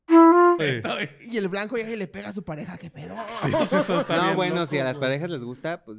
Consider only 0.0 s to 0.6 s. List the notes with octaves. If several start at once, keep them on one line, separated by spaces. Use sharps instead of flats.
E4
F4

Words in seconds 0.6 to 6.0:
de- respeto, güey. Y el blanco ya que le pega a su pareja, ¿qué pedo? Sí, sí, eso está no, bien bueno, loco, si a las parejas les gusta, pues